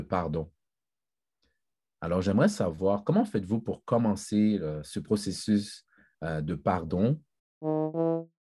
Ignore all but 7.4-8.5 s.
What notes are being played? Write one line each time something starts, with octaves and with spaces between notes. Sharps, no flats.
D#3
E3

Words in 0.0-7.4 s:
pardon. Alors, j'aimerais savoir comment faites-vous pour commencer euh, ce processus euh, de pardon,